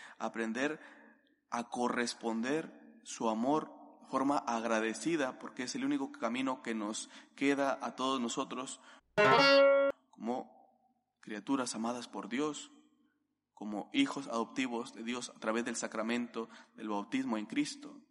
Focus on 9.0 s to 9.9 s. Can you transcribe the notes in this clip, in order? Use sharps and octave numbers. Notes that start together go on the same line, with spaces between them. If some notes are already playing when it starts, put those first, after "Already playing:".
G#3
C3
A#3
C#4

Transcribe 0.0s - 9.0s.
aprender a corresponder su amor forma agradecida, porque es el único camino que nos queda a todos nosotros